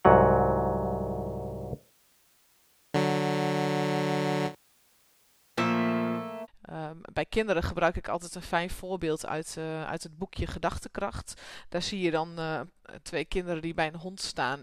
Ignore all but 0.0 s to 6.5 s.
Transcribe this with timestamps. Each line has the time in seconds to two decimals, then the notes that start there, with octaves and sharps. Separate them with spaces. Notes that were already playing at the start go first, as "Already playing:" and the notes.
0.05 C2 G#2 F#3 F#5
2.94 D3 F#3
5.57 A#2 F3 A3 A#3 E5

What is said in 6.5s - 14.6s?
Uh, bij kinderen gebruik ik altijd een fijn voorbeeld uit, uh, uit het boekje Gedachtenkracht. Daar zie je dan uh, twee kinderen die bij een hond staan.